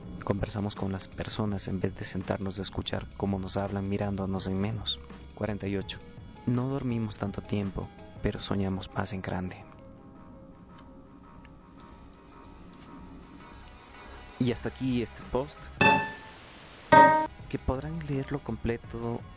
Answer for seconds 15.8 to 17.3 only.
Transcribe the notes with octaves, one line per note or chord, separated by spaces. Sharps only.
A5
D#4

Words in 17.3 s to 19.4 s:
que podrán leerlo completo